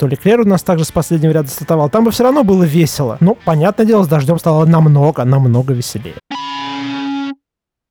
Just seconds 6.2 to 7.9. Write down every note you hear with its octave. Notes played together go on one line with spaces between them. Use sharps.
C#4 B5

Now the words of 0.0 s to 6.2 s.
Леклер у нас также с последнего ряда стартовал. Там бы все равно было весело. Ну, понятное дело, с дождем стало намного, намного веселее.